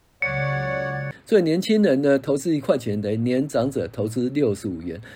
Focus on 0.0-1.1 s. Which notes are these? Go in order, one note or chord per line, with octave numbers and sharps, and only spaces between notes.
C#2 C#3 F#3 C#5 D5 F#5 C#7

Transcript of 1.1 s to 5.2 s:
所以年轻人呢，投资一块钱等于年长者投资六十五元。